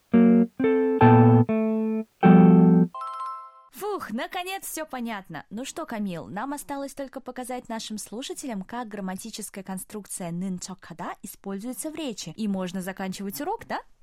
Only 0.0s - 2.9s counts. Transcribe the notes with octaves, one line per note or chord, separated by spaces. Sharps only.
F#3 A#3
C4 A4
A#2 B3 A4 G5 A5
A3
F3 G3 B3 F#4 A4 G5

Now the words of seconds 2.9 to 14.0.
Фух, наконец все понятно. Ну что, Камил, нам осталось только показать нашим слушателям, как грамматическая конструкция нын чокада используется в речи. И можно заканчивать урок, да?